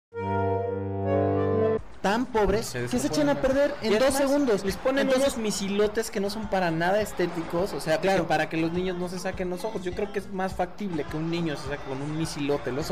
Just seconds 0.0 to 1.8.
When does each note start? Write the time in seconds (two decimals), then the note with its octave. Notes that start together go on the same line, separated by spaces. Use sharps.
0.14 G2 A#4
0.59 G2
1.05 D3 C#5
1.36 D5
1.50 A3
1.62 E5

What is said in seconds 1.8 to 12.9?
tan pobres, Se que se echan a perder en dos además, segundos. Les ponen Entonces, unos misilotes que no son para nada estéticos, o sea, Claro. para que los niños no se saquen los ojos. Yo creo que es más factible que un niño se saque con un misilote los